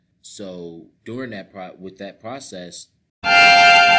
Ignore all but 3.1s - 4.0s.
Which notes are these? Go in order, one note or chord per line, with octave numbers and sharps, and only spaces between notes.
F5 G5 A5 F6 G6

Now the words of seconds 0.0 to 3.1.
So during that pro- with that process,